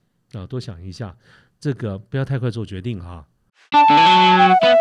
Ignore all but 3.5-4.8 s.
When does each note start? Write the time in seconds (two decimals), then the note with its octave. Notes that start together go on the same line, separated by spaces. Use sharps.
3.74 D4 A5
3.90 D3
3.98 E3
4.06 F#3
4.38 G5
4.49 F#5
4.60 B3 E5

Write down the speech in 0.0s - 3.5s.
啊，多想一下，这个不要太快做决定哈。